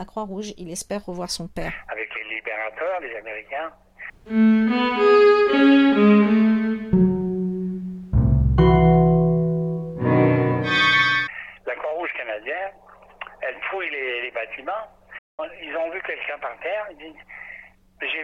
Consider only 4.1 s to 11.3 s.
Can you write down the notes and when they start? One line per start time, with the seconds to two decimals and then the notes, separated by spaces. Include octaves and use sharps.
4.28 A3
4.69 B3
4.98 G#4
5.49 C#4
5.95 G#3
6.25 A3
6.93 F#3
8.13 C2 A2 C3
8.58 E3 F#4 C6
9.98 F#2 B2 D3 D#3
10.67 C#6 D#6 G6 A6 B6